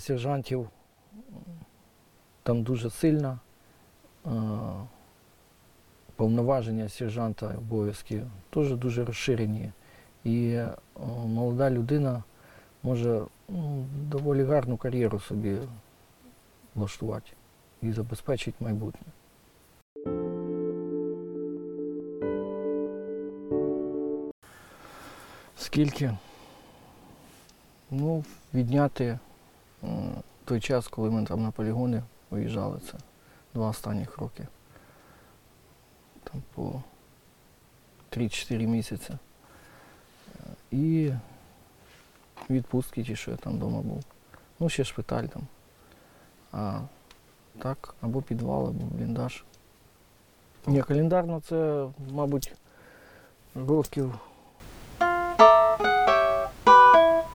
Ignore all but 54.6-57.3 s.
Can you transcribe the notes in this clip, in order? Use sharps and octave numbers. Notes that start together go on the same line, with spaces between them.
F4
A4 E5 A#5 D6
G#4 F#5
G4 C#5 E5 G5
G4 B4
E4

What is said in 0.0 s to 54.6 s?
сержантів там дуже сильна. Повноваження сержанта обов'язки теж дуже розширені. І молода людина може ну, доволі гарну кар'єру собі влаштувати і забезпечити майбутнє. Скільки? Ну, відняти той час, коли ми там на полігони виїжджали, це два останніх роки. Там по 3-4 місяці. І відпустки ті, що я там вдома був. Ну, ще шпиталь там. А так, або підвал, або бліндаж. Ні, календарно це, мабуть, років